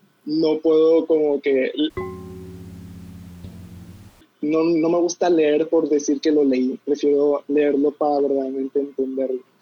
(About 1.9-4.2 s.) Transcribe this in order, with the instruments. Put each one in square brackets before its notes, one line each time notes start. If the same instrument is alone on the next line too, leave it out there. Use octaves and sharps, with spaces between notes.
[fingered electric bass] F2 [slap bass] G#2 G#3 C#4 [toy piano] F#4 G5
[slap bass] F#2 A2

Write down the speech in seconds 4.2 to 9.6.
no, no, me gusta leer por decir que lo leí, prefiero leerlo para verdaderamente entenderlo.